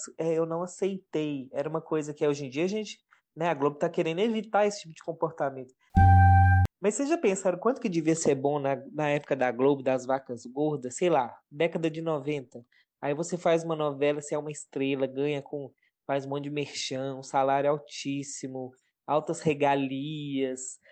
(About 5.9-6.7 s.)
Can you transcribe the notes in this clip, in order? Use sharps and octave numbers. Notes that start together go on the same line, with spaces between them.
F#2 G5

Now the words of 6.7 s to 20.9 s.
Mas vocês já pensaram quanto que devia ser bom na, na época da Globo, das vacas gordas, sei lá, década de 90? Aí você faz uma novela, você é uma estrela, ganha com. faz um monte de merchan, um salário altíssimo, altas regalias.